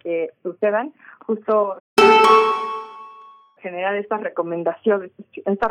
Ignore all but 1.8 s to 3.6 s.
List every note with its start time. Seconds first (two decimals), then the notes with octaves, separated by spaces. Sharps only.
1.98 A4
2.24 C#6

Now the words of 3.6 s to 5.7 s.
generar estas recomendaciones, estas